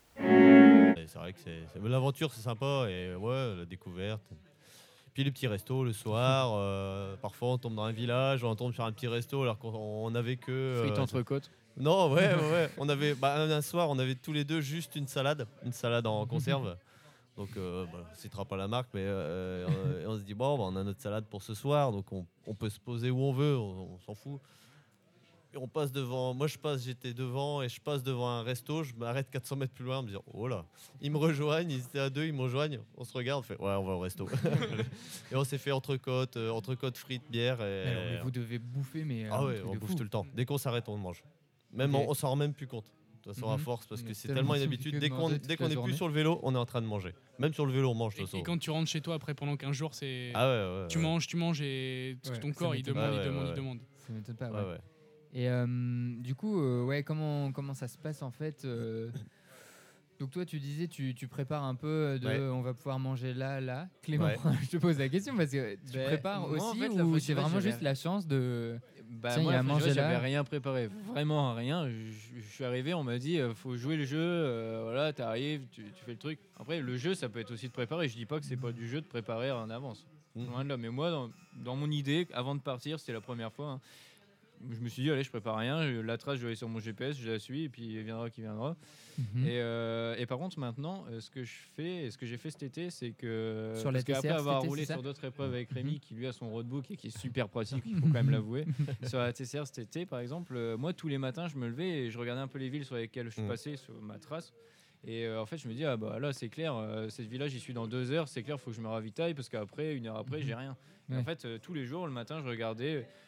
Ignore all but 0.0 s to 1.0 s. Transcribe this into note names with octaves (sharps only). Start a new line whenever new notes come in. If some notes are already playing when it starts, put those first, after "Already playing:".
A#2 F#3 G#3 A3 C#4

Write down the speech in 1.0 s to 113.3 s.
Et c'est vrai que c'est. L'aventure, c'est sympa. Et ouais, la découverte. Puis les petits restos le soir. euh, parfois, on tombe dans un village, on tombe sur un petit resto alors qu'on on avait que. euh, Frites entre côtes. non, ouais, ouais. On avait, bah, un, soir, on avait tous les deux juste une salade, une salade en conserve. Donc, euh, bah, on citera pas la marque, mais euh, euh, on se dit, bon, bah, on a notre salade pour ce soir, donc on, on peut se poser où on veut, on, on s'en fout. Et on passe devant, moi je passe, j'étais devant et je passe devant un resto, je m'arrête 400 mètres plus loin, en me disant, oh là, ils me rejoignent, ils étaient à deux, ils me rejoignent, on se regarde, on fait, ouais, on va au resto. et on s'est fait entrecôte, euh, entrecôte frites, bière. Et, Mais alors, mais vous devez bouffer, mais. euh, ah ouais, on bouffe fou. tout le temps. Dès qu'on s'arrête, on mange. Même on, on s'en rend même plus compte. De toute façon, à Mhm. force, parce Mais que c'est tellement une habitude. de Dès qu'on la n'est journée. plus sur le vélo, on est en train de manger. Même sur le vélo, on mange de Et, toute façon. et quand tu rentres chez toi après pendant 15 jours, c'est. Ah ouais, ouais. tu ouais. manges, tu manges et ton corps il demande, Ouais, il ouais, demande, ouais. il demande. Ça m'étonne pas. Ouais, ouais. ouais. Et euh, du coup, euh, ouais, comment, comment ça se passe en fait euh, Donc toi, tu disais, tu, tu prépares un peu de, Ouais. on va pouvoir manger là, là. Clément, Ouais. je te pose la question parce que tu Ben, prépares moi, aussi en fait, la ou c'est vraiment j'avais- juste la chance de. Bah, Tiens, moi, il y a manger j'avais là. rien préparé, vraiment rien. Je, je suis arrivé, on m'a dit, faut jouer le jeu. euh, voilà, t'arrives, tu, tu fais le truc. Après, le jeu, ça peut être aussi de préparer. Je dis pas que c'est pas du jeu de préparer en avance. Loin de là. Mais moi, dans, dans mon idée, avant de partir, c'était la première fois. hein, je me suis dit, allez, je prépare rien. La trace, je vais aller sur mon GPS, je la suis, et puis il viendra qui viendra. Mhm. Et, euh, et par contre, maintenant, euh, ce que je fais, et ce que j'ai fait cet été, c'est que. Sur la parce qu'après TCR avoir été, roulé sur d'autres épreuves avec Mhm. Rémi, qui lui a son roadbook et qui est super pratique, il faut quand même l'avouer. sur la TCR cet été, par exemple, euh, moi, tous les matins, je me levais et je regardais un peu les villes sur lesquelles je suis Mhm. passé sur ma trace. Et euh, en fait, je me dis, ah bah là, c'est clair, euh, cette ville-là, j'y suis dans deux heures, c'est clair, faut que je me ravitaille parce qu'après, une heure après, j'ai rien. Et Ouais. En fait, euh, tous les jours, le matin, je regardais.